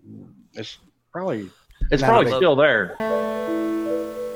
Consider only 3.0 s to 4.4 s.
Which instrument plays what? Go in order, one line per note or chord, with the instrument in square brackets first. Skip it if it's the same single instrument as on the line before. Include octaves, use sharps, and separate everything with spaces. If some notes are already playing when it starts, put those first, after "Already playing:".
Already playing: [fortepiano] A3
[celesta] B4 D5
E4
B4 D5